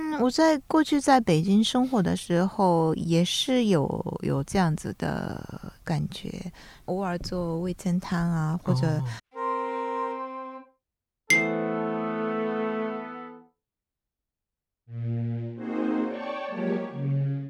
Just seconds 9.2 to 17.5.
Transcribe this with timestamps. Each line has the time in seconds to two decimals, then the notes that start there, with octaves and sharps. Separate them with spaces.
9.35 C4 A#4 C6
11.30 E3 A3 B3 A4 C5 C7
14.86 A#2
15.55 A#3 C4 D#4 F#4 G#4 C5
16.06 C#5 D5 G5 A5 C#6
16.46 F3 F#3 G#3 A#3 G4 C#5
16.90 C#3